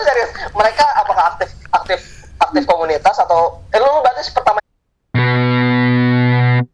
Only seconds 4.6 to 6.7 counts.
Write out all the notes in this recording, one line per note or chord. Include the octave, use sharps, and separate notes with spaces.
B2 B3